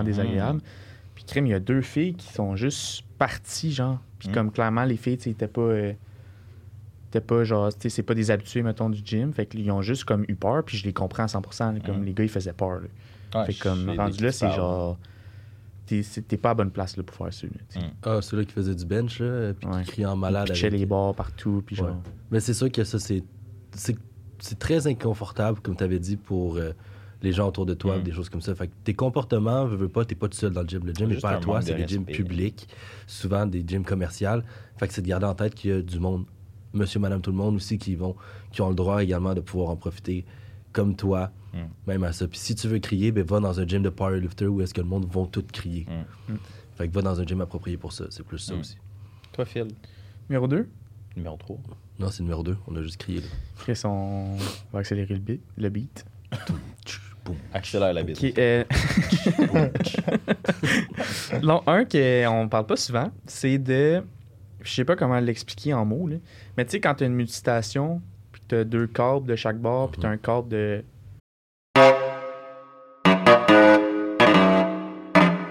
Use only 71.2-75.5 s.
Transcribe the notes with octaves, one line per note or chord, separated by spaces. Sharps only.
C3
F#2
A#2
G#2
A#2
G#2
F#2
F#2
F2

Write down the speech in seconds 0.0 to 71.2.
désagréables. Puis crime, il y a deux filles qui sont juste parties, genre. Puis Mhm. comme clairement, les filles, tu sais, étaient pas. euh, étaient pas genre, tu c'est pas des habitués, mettons, du gym. Fait qu'ils ont juste comme eu peur, puis je les comprends à 100%. là, comme Mhm. les gars, ils faisaient peur. là. Ouais, fait que comme rendu là, c'est genre. T'es pas à bonne place là, pour faire ça. Mhm. Ah, ceux-là qui faisaient du bench, là, puis Ouais. qui criaient en malade. Avec- les barres partout, puis genre. Ouais. Mais c'est sûr que ça, c'est. c'est- C'est très inconfortable, comme tu avais dit, pour euh, les gens autour de toi, Mm. des choses comme ça. Fait que tes comportements, veux, veux pas, t'es pas tout seul dans le gym. Le gym n'est Juste pas à toi, c'est de des gyms publics, souvent des gyms commerciaux. Fait que c'est de garder en tête qu'il y a du monde, monsieur, madame, tout le monde aussi, qui vont qui ont le droit également de pouvoir en profiter comme toi, Mm. même à ça. Puis si tu veux crier, ben va dans un gym de powerlifter où est-ce que le monde vont tout crier. Mm. Fait que va dans un gym approprié pour ça. C'est plus ça Mm. aussi. Toi, Phil, Numéro 2, numéro 3. Non, c'est numéro 2. On a juste crié. Là. Chris, on va accélérer le beat. Le beat. Accélère la bite. Qui est. non, un qu'on parle pas souvent, c'est de. Je sais pas comment l'expliquer en mots, là. Mais tu sais, quand tu as une multistation, puis tu as deux câbles de chaque bord, puis tu as un câble de